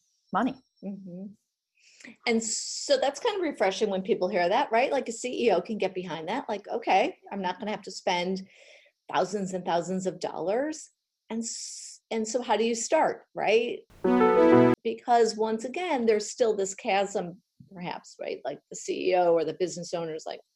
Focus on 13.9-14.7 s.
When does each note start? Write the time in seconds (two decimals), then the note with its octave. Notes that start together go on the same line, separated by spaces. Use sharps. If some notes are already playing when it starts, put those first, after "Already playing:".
14.04 F#3 B3
14.20 A4
14.36 B3 E4
14.52 B2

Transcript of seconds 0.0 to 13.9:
money. Mm-hmm. And so that's kind of refreshing when people hear that, right? Like a CEO can get behind that. Like, okay, I'm not going to have to spend thousands and thousands of dollars. And and so how do you start, right?